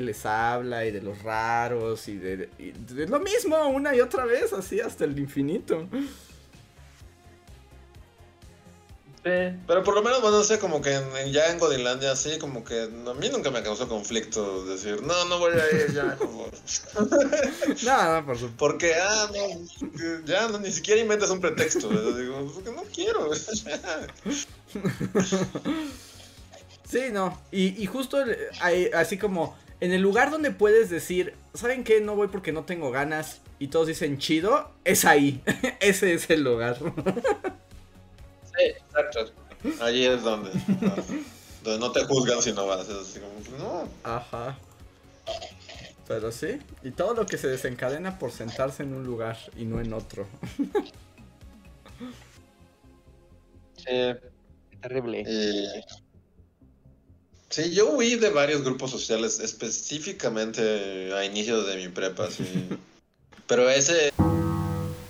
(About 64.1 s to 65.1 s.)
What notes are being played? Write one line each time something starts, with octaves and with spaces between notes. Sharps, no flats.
E2 G2 D#3 G3